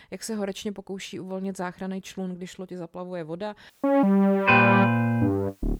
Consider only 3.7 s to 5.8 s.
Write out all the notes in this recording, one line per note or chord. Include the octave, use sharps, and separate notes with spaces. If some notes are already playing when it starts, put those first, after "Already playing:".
C#4
G3
A#2 B4 C5
G2
D1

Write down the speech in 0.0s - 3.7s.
jak se horečně pokouší uvolnit záchranný člun, když lodi zaplavuje voda